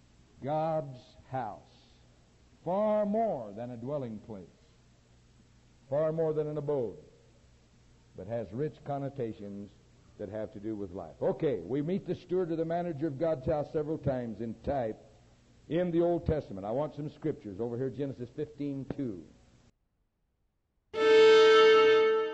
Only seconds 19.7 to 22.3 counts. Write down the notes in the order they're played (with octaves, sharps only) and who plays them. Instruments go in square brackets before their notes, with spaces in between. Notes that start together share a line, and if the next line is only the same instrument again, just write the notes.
[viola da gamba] D#4 A4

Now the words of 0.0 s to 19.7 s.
God's house, far more than a dwelling place, far more than an abode, but has rich connotations that have to do with life. Okay, we meet the steward or the manager of God's house several times in type in the Old Testament. I want some scriptures over here, Genesis 15, 2.